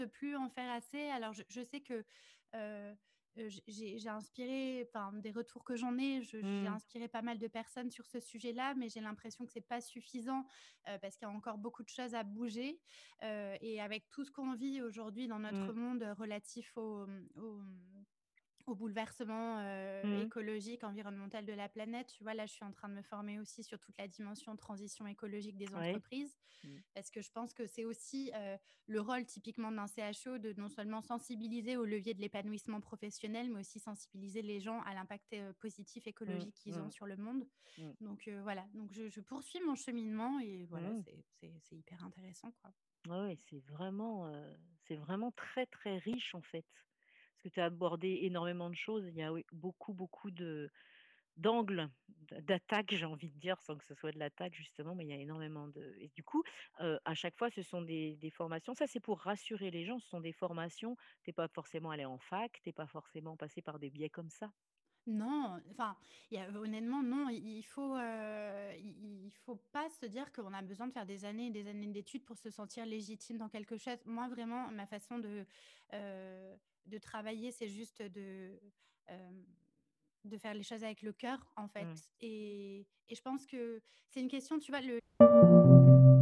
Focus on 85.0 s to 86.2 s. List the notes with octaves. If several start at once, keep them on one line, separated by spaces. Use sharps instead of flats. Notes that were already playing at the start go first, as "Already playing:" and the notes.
A#3 D5
F3
C3
C3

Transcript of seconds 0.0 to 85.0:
plus en faire assez. Alors, je, sais que euh, euh, j'ai, inspiré, enfin, des retours que j'en ai, j'ai mmh. inspiré pas mal de personnes sur ce sujet-là, mais j'ai l'impression que c'est pas suffisant parce qu'il y a encore beaucoup de choses à bouger. et avec tout ce qu'on vit aujourd'hui dans notre mmh. monde relatif au au bouleversement euh, mmh. écologique, environnemental de la planète. Tu vois, là, je suis en train de me former aussi sur toute la dimension transition écologique des entreprises, mmh. parce que je pense que c'est aussi euh, le rôle typiquement d'un CHO de non seulement sensibiliser au levier de l'épanouissement professionnel, mais aussi sensibiliser les gens à l'impact euh, positif écologique mmh. qu'ils ont sur le monde. Donc voilà, donc je, poursuis mon cheminement et voilà, c'est hyper intéressant. Quoi. Oui, c'est vraiment, c'est vraiment très, très riche en fait parce que tu as abordé énormément de choses. Il y a beaucoup, beaucoup d'angles d'attaque, j'ai envie de dire, sans que ce soit de l'attaque justement, mais il y a énormément de... Et du coup, à chaque fois, ce sont des, des formations. Ça, c'est pour rassurer les gens. Ce sont des formations. Tu n'es pas forcément allé en fac, tu n'es pas forcément passé par des biais comme ça. Non, enfin, honnêtement, non, il faut, il faut pas se dire qu'on a besoin de faire des années et des années d'études pour se sentir légitime dans quelque chose. Moi, vraiment, ma façon de, de travailler, c'est juste de, euh, de faire les choses avec le cœur, en fait. Mmh. Et, et, je pense que c'est une question, tu vois, le,